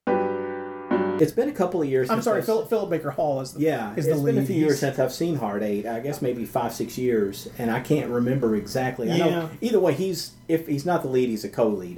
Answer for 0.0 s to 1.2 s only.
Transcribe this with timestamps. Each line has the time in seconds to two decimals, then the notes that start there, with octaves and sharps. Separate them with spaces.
0.07 G2 F#3 G4 B4
0.91 G2 F#3